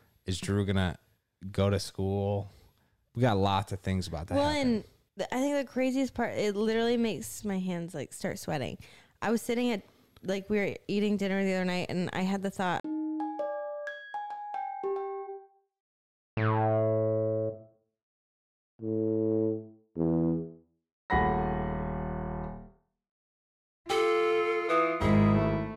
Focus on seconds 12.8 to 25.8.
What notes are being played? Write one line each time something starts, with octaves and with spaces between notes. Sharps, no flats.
D#4
G#5
D5
G#6
G#5
G#5
G5
G4
G5
A2
A2
E2
D#1 A3 G#4 F#5 B5 A#6
F4 G4 A4
E3 D#6
G#1 G#2 E4 G#4
A3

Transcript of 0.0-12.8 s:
is Drew gonna go to school. We got lots of things about that. Well, happen. and I think the craziest part, it literally makes my hands like start sweating. I was sitting at like we were eating dinner the other night, and I had the thought.